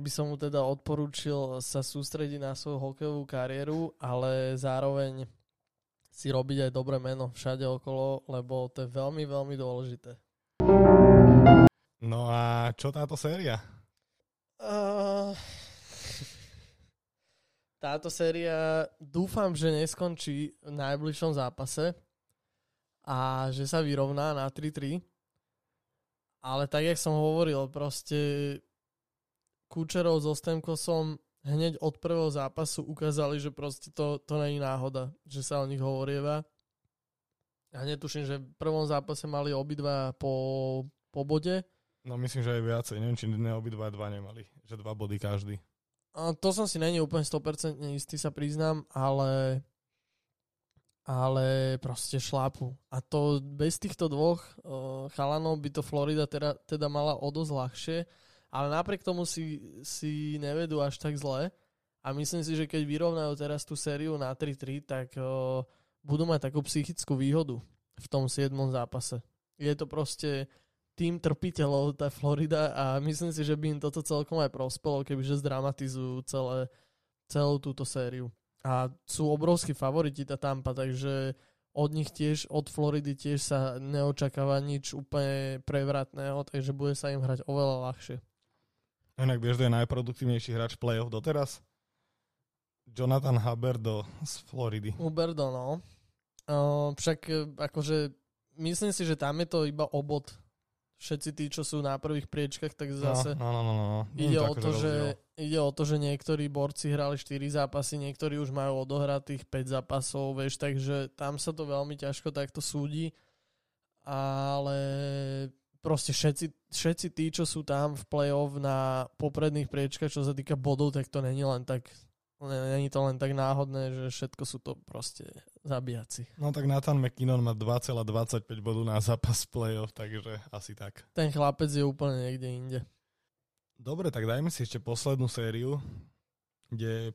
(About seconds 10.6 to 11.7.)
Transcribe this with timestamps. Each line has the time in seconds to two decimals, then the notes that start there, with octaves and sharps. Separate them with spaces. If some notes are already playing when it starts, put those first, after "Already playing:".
Already playing: B1
10.68 G3
10.85 B1
10.99 B2
11.14 E1
11.30 C3
11.46 E3 F5